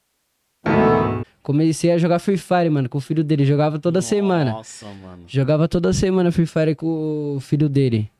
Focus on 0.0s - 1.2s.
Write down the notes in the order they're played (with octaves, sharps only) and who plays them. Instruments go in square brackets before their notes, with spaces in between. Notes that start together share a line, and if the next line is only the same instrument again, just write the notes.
[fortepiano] D2 [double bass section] G#2 B2 A3 [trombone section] D#3 E3 B3 [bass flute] A4